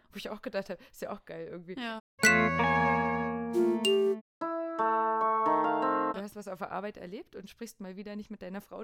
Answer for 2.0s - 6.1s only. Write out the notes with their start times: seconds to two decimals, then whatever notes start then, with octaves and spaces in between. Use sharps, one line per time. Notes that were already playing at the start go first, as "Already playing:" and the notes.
2.23 E2 A3 F4 C#5 F#6 B6 E7
2.59 A#3 G#5
3.54 A3 F4
3.85 G4 F7
4.41 E4
4.79 A3
5.21 C#6
5.46 D#3
5.64 F5
5.82 C4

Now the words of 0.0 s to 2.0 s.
Wo ich auch gedacht habe, ist ja auch geil irgendwie. Ja.